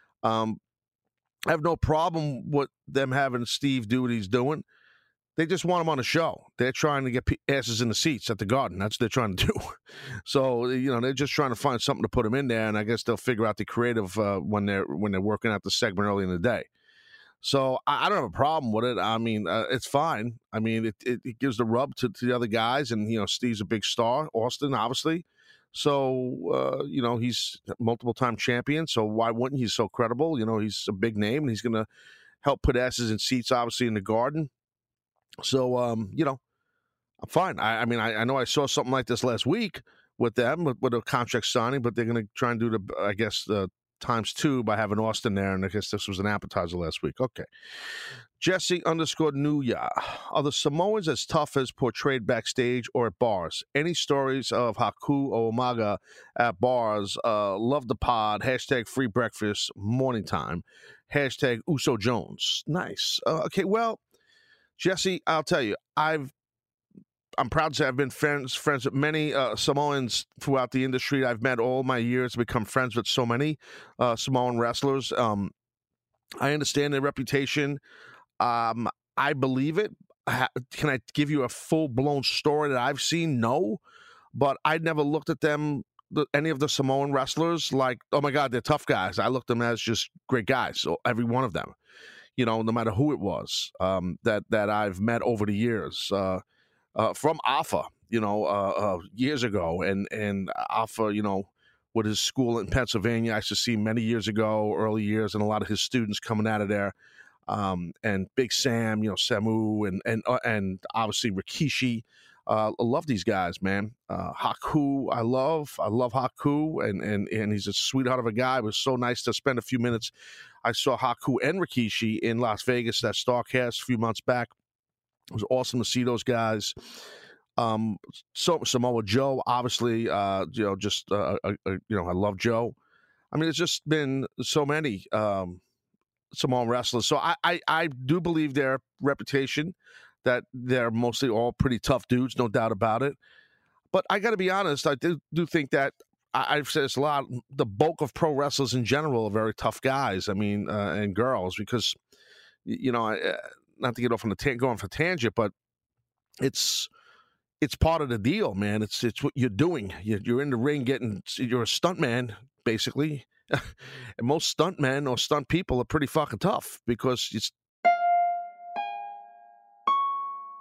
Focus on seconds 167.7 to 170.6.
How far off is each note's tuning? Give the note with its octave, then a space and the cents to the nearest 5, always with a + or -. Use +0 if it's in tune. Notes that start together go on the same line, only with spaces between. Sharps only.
F5 +5
G#5 -35
C#6 +0